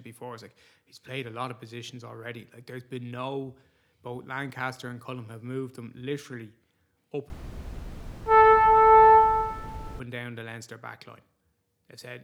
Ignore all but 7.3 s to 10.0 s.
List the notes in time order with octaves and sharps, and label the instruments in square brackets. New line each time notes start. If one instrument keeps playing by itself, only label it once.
[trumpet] A4
A4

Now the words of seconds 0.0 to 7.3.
before is like he's played a lot of positions already. Like there's been no both Lancaster and Cullen have moved them literally up